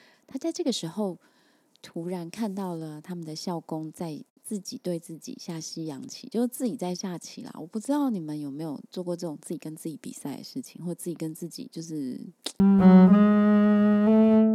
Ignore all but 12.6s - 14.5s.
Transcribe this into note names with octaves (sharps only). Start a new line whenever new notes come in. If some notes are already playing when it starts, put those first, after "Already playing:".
Already playing: G3
F#3
G#3
A3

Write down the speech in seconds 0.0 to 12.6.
他在这个时候突然看到了他们的校工在。自己对自己下西洋棋，就是自己在下棋啦。我不知道你们有没有做过这种自己跟自己比赛的事情，或自己跟自己就是